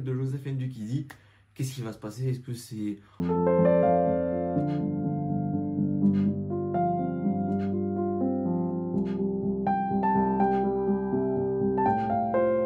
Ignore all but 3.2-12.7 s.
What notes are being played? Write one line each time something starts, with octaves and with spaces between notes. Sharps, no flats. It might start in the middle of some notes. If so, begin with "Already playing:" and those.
Already playing: F2
A4
F3
C5
F2
D5
F2 F5
F2
F3
D3
G1
D3
G1
D3
G1
G2
G2
F4
F3 F5
C4
G2
G2
F4
F4
C4
F3
F3
C2
G3
C2
C2 G5
C2
A5
C2
G3 G5
G3
G3
C3
C3
C2
A5
A2 G5
A2 F5
F4 C5